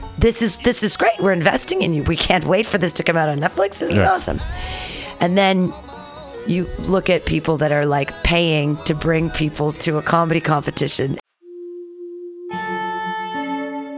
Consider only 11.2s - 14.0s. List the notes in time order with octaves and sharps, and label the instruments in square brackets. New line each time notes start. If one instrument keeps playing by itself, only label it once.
[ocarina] F4
[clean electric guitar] F#3 G#5 [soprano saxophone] A4
[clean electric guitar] C#4 [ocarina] D5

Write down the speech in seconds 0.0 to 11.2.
this is this is great. We're investing in you. We can't wait for this to come out on Netflix. This is Right. awesome. And then you look at people that are like paying to bring people to a comedy competition,